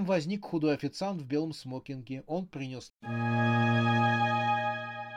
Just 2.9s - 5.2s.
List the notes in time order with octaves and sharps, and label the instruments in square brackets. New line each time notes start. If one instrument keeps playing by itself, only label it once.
[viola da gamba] A#2 [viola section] D#5 G#5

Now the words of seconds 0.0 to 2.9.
возник худой официант в белом смокинге. Он принес